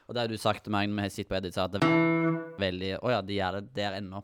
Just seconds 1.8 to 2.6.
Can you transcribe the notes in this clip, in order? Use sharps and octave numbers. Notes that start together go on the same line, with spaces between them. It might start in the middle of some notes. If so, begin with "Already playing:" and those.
E3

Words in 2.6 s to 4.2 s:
er veldig Å ja, de gjør det der ennå.